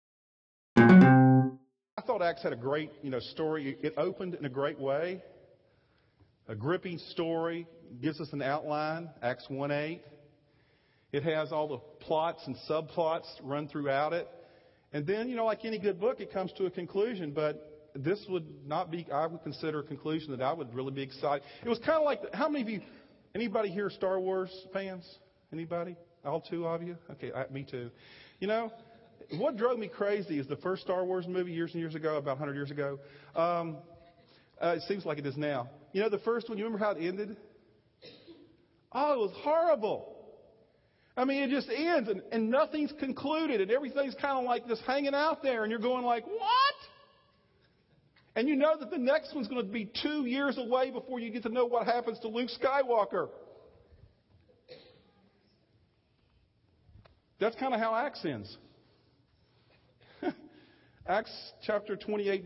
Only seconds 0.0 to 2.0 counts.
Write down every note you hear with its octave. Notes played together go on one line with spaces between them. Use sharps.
A#2
F#3
C3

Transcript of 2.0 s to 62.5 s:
I, thought Acts had a great, you know, story. It opened in a great way. A gripping story. Gives us an outline. Acts 1 8. It has all the plots and subplots run throughout it. And then, you know, like any good book, it comes to a conclusion. But this would not be, I would consider a conclusion that I would really be excited. It was kind of like, how many of you, anybody here Star Wars fans? Anybody? All two of you? Okay, I, me too. You know, what drove me crazy is the first Star Wars movie years and years ago, about 100 years ago. Um, uh, it seems like it is now. You know, the first one, you remember how it ended? Oh, it was horrible. I mean, it just ends and, and nothing's concluded and everything's kind of like just hanging out there and you're going like, what? And you know that the next one's going to be two years away before you get to know what happens to Luke Skywalker. That's kind of how Acts ends. Acts chapter 28,